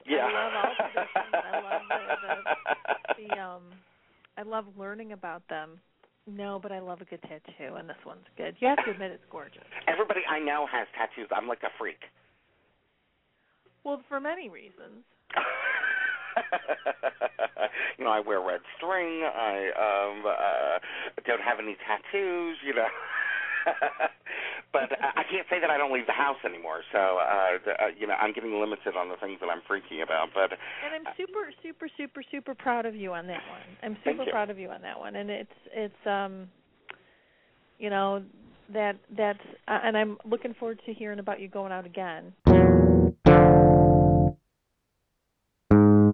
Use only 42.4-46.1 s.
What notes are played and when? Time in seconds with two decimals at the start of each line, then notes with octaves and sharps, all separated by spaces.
42.47 E2 A#2 F#3
43.26 F1 D3 F3
45.71 G#2